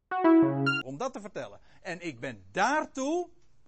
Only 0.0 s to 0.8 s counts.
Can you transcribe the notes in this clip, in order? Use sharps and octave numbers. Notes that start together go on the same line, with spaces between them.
F#4
E4
C#3
F6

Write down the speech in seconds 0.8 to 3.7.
Om dat te vertellen. En ik ben daartoe.